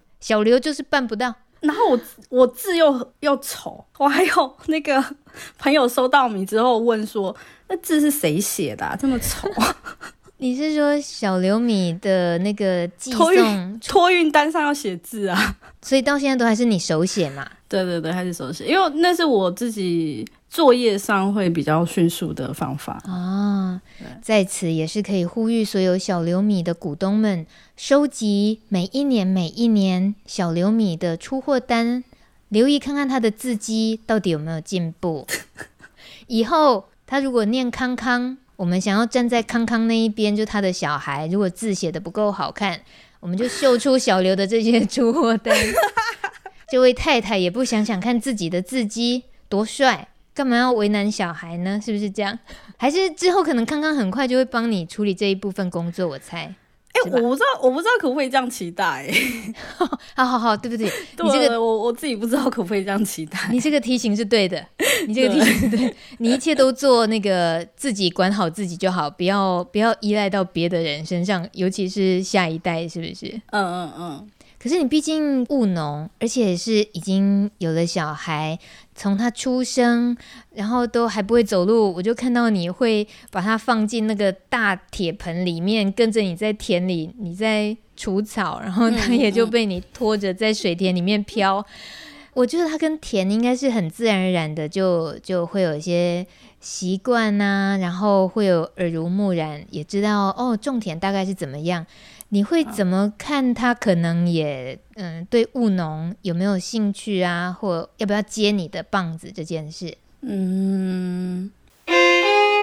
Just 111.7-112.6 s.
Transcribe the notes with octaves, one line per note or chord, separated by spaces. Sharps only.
F4 C5
G#4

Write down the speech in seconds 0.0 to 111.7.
小刘就是办不到。然后我我字又又丑，我还有那个朋友收到米之后问说，那字是谁写的啊？这么丑？你是说小刘米的那个寄送托运托运单上要写字啊？所以到现在都还是你手写嘛？对对对，还是手写，因为那是我自己作业上会比较迅速的方法啊。在此也是可以呼吁所有小刘米的股东们，收集每一年每一年小刘米的出货单，留意看看他的字迹到底有没有进步。以后他如果念康康。我们想要站在康康那一边，就他的小孩，如果字写的不够好看，我们就秀出小刘的这些出货单。这位太太也不想想看自己的字迹多帅，干嘛要为难小孩呢？是不是这样？还是之后可能康康很快就会帮你处理这一部分工作？我猜。哎、欸，我不知道，我不知道可不可以这样期待、 欸。好好好，对不对？对你这个我我自己不知道可不可以这样期待。你这个提醒是对的，你这个提醒是对，对。你一切都做那个自己管好自己就好，不要不要依赖到别的人身上，尤其是下一代，是不是？嗯嗯嗯。可是你毕竟务农，而且是已经有了小孩，从他出生，然后都还不会走路，我就看到你会把它放进那个大铁盆里面，跟着你在田里，你在除草，然后它也就被你拖着在水田里面飘。嗯嗯。我觉得它跟田应该是很自然而然的，就就会有一些习惯呐，然后会有耳濡目染，也知道哦，种田大概是怎么样。你会怎么看他？可能也嗯，对务农有没有兴趣啊？或要不要接你的棒子这件事？嗯，